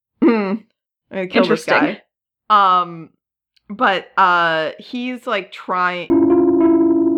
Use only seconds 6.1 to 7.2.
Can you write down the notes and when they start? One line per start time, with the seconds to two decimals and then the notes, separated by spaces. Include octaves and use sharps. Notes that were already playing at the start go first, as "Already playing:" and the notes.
Already playing: C#4 E4 F4
6.30 F4
6.61 E4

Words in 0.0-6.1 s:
Hmm. I'm kill this Interesting. guy. Um, but uh, he's like trying.